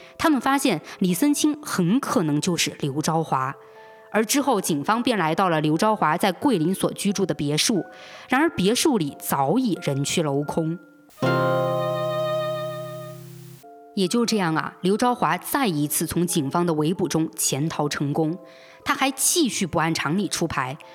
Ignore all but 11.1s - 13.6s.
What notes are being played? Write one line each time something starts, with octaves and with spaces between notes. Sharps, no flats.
C3 E3 C4 F4 D#5 F5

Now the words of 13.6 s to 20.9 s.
也就这样啊，刘昭华再一次从警方的围捕中潜逃成功。他还继续不按常理出牌。